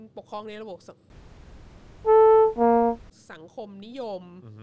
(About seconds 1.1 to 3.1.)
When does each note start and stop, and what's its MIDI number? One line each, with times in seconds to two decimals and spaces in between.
2.07 2.49 69
2.58 2.89 58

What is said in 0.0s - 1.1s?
ปกครองในระบบส